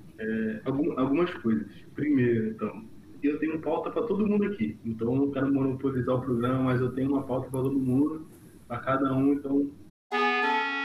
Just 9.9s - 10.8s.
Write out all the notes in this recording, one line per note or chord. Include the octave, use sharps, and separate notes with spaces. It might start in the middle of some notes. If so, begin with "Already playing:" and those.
B3 G#4
C#4 A4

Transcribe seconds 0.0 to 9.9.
É, algumas coisas. Primeiro, então, eu tenho pauta para todo mundo aqui. Então não quero monopolizar o programa, mas eu tenho uma pauta para todo mundo, para cada um, então